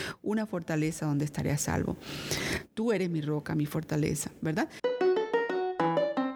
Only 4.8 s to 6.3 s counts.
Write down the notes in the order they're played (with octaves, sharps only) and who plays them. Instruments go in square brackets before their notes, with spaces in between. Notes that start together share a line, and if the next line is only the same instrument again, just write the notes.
[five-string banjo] B4
F#4
A4
A#4
F#4
E3
D5
C4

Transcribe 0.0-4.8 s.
una fortaleza donde estaré a salvo. Tú eres mi roca, mi fortaleza, ¿verdad?